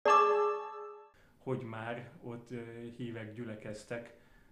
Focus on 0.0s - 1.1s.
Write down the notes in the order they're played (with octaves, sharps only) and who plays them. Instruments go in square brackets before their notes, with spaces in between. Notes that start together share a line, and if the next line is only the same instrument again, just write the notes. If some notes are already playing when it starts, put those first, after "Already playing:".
[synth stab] G#4 A5 E6 [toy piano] D5 C#6 D6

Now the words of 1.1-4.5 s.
hogy már ott hívek gyülekeztek